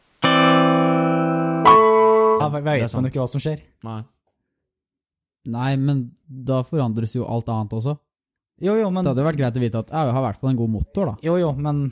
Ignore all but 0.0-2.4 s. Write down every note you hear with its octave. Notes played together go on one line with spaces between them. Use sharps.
E3 C4 D5
A3 B5 C#6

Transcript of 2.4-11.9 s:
da vet man jo ikke hva som skjer. Nei. Nei, men da forandres jo alt annet også. Jo, jo, men Det hadde vært greit å vite at jeg har i hvert fall en god motor, da. Jo, jo, men